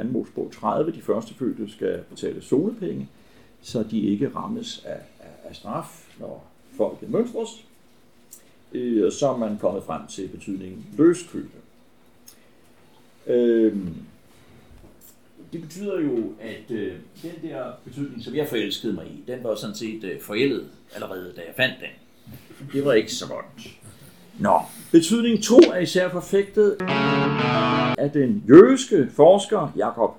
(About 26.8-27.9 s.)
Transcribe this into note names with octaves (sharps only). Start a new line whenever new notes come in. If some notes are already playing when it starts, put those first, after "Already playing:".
Already playing: F#3
C#3 A3
D3
D3
B2 D3
E4
D3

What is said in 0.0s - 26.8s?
Mosebog 30. De første fødte skal betale zonepenge, så de ikke rammes af, af, af straf, når folket mønstres. Øh, så er man kommet frem til betydningen løskøbe. Øh, det betyder jo, at øh, den der betydning, som jeg forelskede mig i, den var sådan set øh, forældet allerede, da jeg fandt den. Det var ikke så godt. Nå, betydning 2 er især forfægtet